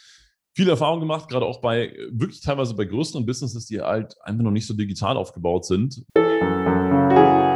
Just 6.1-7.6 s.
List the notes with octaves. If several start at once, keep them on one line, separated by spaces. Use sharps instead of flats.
E3 A4
F#2
F#2
C#3
F#4
E3 G#4